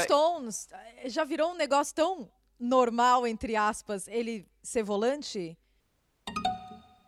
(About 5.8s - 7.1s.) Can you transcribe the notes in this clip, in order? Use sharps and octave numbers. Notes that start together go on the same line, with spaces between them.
A#5
D#6
F#5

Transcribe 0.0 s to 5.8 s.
Stones eh, já virou um negócio tão normal, entre aspas, ele ser volante,